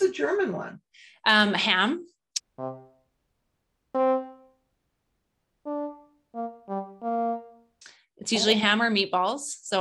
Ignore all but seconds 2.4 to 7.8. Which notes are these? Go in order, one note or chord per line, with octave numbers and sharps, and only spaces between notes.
C3
C4
D4
A#3
G3
A#3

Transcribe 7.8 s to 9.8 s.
it's usually ham or meatballs. So